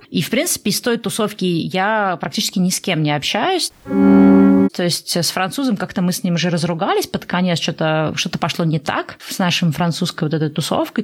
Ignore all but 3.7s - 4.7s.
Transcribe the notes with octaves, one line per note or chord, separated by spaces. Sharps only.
G3 C#4